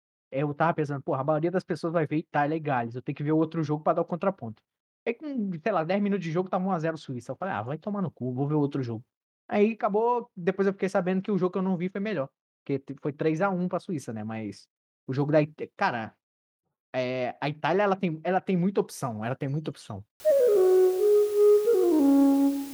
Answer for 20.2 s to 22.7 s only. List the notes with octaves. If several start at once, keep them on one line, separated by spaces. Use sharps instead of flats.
D#5
C#5
B4
G#4
F#4
G#4
G#4
A#4
F#4
F4
D#4
C#4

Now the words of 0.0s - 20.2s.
eu tava pensando, porra, a maioria das pessoas vai ver Itália e Gales. Eu tenho que ver outro jogo pra dar o contraponto. Aí com, sei lá, 10 minutos de jogo tava 1x0 Suíça. Eu falei, ah, vai tomar no cu, vou ver outro jogo. Aí acabou, depois eu fiquei sabendo que o jogo que eu não vi foi melhor. Porque foi 3x1 pra Suíça, né? Mas o jogo da Itália, cara, é, a Itália ela tem, ela tem muita opção, ela tem muita opção.